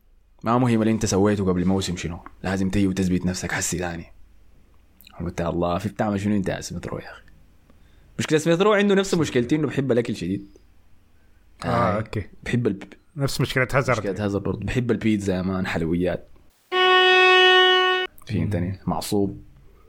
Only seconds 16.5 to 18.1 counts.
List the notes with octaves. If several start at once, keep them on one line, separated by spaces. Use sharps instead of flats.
F#4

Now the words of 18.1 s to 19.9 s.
فهمتني معصوب.